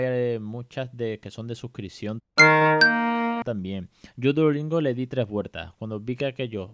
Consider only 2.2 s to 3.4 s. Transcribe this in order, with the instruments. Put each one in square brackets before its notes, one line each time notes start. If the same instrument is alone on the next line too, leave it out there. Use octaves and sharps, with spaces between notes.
[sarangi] D#3 [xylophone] F6 C7
[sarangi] A#3 [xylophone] G6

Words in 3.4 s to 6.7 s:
también. Yo Duolingo le di tres vueltas. Cuando vi que aquello,